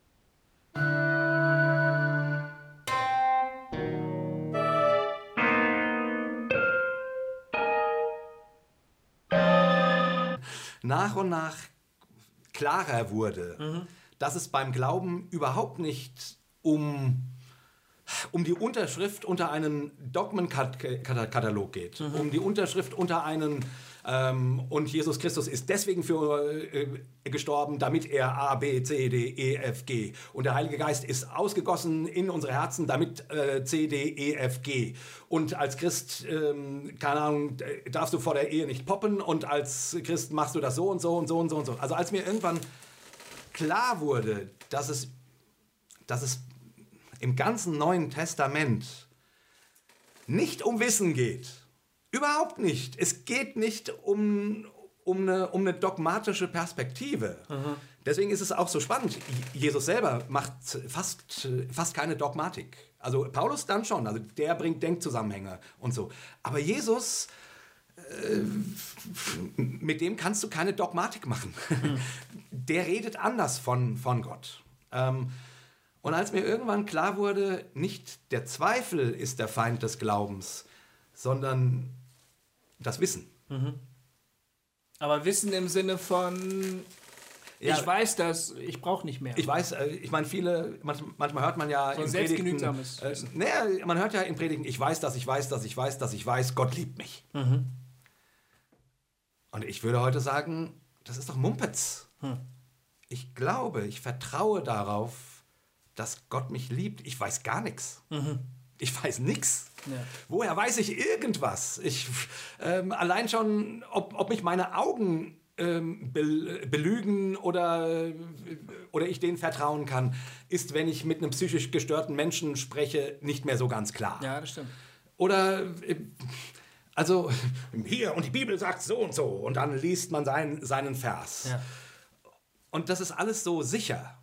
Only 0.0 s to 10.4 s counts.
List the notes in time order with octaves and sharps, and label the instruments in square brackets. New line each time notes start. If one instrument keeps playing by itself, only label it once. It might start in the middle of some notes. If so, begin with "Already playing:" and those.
[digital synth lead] D3 [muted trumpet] E4 [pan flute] F#6
[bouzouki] C4
[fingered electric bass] A#2 D#3 [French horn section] F#3
[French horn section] G#4 [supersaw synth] D5 [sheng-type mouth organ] E5
[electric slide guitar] A#3 B3 D#4 C5
[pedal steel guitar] C5 F6
A#4 D#5 G#5
[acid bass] F3 [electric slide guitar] B3 C4 G5 [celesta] C#5 D#5 [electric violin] D#6 A6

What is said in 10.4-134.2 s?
nach und nach klarer wurde, dass es beim Glauben überhaupt nicht um, um die Unterschrift unter einen Dogmenkatalog geht, um die Unterschrift unter einen, Ähm, und Jesus Christus ist deswegen für äh, gestorben, damit er A, B, C, D, E, F, G. Und der Heilige Geist ist ausgegossen in unsere Herzen, damit äh, C, D, E, F, G. Und als Christ, ähm, keine Ahnung, darfst du vor der Ehe nicht poppen und als Christ machst du das so und so und so und so und so. Also als mir irgendwann klar wurde, dass es, dass es im ganzen Neuen Testament nicht um Wissen geht, überhaupt nicht. Es geht nicht um, um, eine, um eine dogmatische Perspektive. Mhm. Deswegen ist es auch so spannend. Jesus selber macht fast, fast keine Dogmatik. Also Paulus dann schon, also der bringt Denkzusammenhänge und so. Aber Jesus, mit dem kannst du keine Dogmatik machen. Mhm. Der redet anders von, von Gott. Ähm, und als mir irgendwann klar wurde, nicht der Zweifel ist der Feind des Glaubens, sondern das Wissen. Mhm. Aber Wissen im Sinne von, ja, ich weiß das, ich brauche nicht mehr. Ich weiß, äh, ich meine, viele, manchmal hört man ja so in Predigten, äh, nee, man hört ja in Predigten, ich weiß das, ich weiß das, ich weiß das, ich weiß, Gott liebt mich. Mhm. Und ich würde heute sagen, das ist doch Mumpitz. Hm. Ich glaube, ich vertraue darauf, dass Gott mich liebt. Ich weiß gar nichts. Mhm. Ich weiß nichts. Ja. Woher weiß ich irgendwas? Ich, ähm, allein schon, ob, ob mich meine Augen ähm, belügen oder, oder ich denen vertrauen kann, ist, wenn ich mit einem psychisch gestörten Menschen spreche, nicht mehr so ganz klar. Ja, das stimmt. Oder, äh, also, hier und die Bibel sagt so und so und dann liest man sein, seinen Vers. Ja. Und das ist alles so sicher.